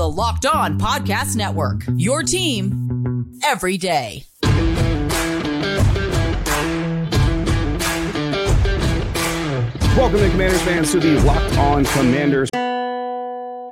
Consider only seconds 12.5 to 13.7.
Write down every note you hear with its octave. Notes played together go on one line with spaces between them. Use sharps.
B3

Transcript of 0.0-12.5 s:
the Locked On Podcast Network. Your team every day. Welcome to Commanders fans to the Locked On Commanders